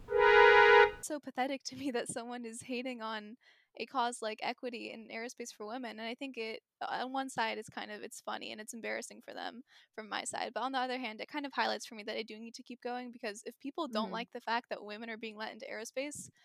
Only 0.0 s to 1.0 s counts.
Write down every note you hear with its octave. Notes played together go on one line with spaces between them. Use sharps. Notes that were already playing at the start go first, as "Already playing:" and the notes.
G#4 A#4 B4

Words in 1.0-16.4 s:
so pathetic to me that someone is hating on a cause like equity in aerospace for women and i think it on one side it's kind of it's funny and it's embarrassing for them from my side but on the other hand it kind of highlights for me that i do need to keep going because if people don't mm-hmm. like the fact that women are being let into aerospace